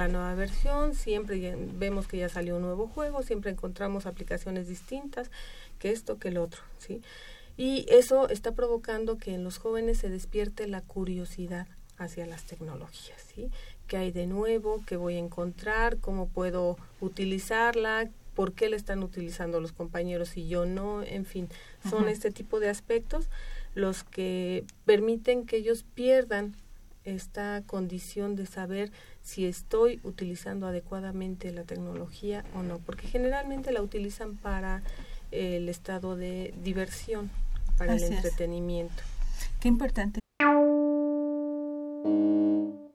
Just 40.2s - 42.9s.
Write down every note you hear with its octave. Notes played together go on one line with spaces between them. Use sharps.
D4
G#2